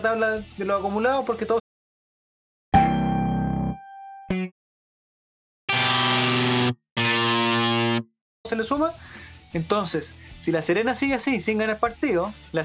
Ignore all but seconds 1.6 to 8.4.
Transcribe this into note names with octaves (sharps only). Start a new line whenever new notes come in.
C2 E3 A#3 G5
F#3
B2 G4
A#2